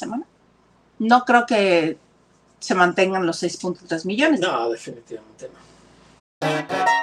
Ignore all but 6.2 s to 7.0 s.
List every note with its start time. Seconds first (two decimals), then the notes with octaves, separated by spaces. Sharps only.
6.42 D3 C#4 E4
6.69 A#2 C#3 F#3
6.86 E5 A#5